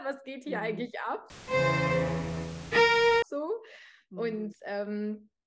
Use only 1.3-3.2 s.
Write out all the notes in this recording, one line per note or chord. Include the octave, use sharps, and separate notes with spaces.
E2 C#3 E3 C5
A#4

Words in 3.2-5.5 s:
So. Und ähm,